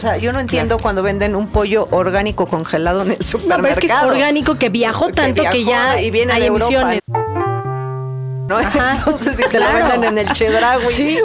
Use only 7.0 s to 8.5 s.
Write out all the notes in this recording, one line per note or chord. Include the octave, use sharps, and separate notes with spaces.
A#2
A4
G2
F4
G4
A#2
C3 G4